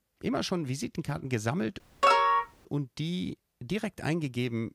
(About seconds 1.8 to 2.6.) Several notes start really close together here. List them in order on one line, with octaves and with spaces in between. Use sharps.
C#5 E6 A#4